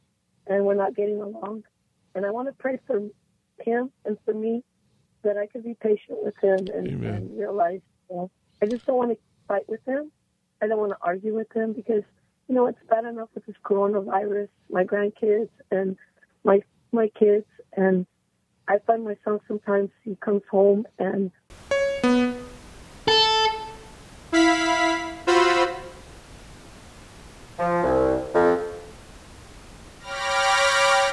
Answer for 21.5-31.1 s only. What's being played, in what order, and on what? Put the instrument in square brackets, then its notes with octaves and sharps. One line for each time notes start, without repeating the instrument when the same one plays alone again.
[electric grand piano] C#5
B3
[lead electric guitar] A4
[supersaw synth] E4 F5 B5 B6
F4 F#4 C5 B5 E6
[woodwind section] F3
C2
F2
[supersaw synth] C#5 G5 B5 D6 F6 A#6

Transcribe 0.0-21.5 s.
and we're not getting along. And I want to pray for him and for me that I could be patient with him and, and realize. You know, I just don't want to fight with him. I don't want to argue with him because you know, it's bad enough with this coronavirus, my grandkids and my my kids and I find myself sometimes he comes home and